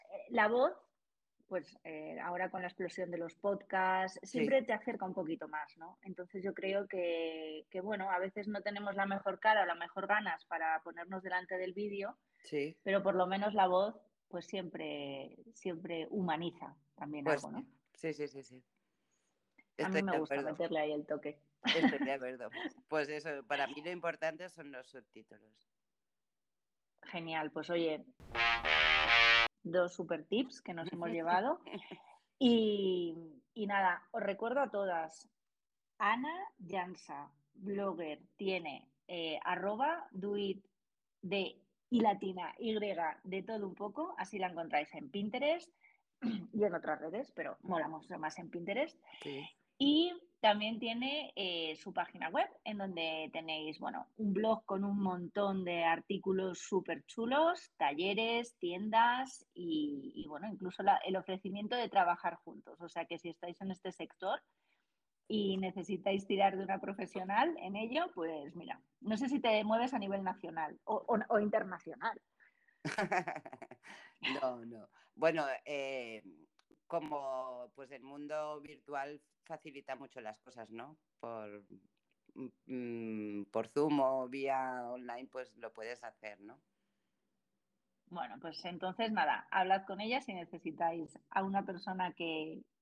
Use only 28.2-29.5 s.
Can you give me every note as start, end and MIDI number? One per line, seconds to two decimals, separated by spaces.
28.33 28.55 46
28.64 29.02 39
29.06 29.43 46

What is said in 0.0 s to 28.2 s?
la voz pues eh, ahora con la explosión de los podcasts, siempre te acerca un poquito más, ¿no? Entonces yo creo que, bueno, a veces no tenemos la mejor cara o la mejor ganas para ponernos delante del vídeo, sí. pero por lo menos la voz, pues siempre, siempre humaniza también pues algo, ¿no? Sí, sí, sí, sí. a mí me gusta meterle ahí el toque. Estoy de acuerdo. Pues eso, para mí lo importante son los subtítulos. Genial, pues oye,